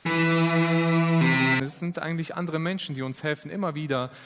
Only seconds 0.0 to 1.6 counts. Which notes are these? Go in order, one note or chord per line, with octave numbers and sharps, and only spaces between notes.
E3
C3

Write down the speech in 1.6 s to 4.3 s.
es sind eigentlich andere Menschen, die uns helfen, immer wieder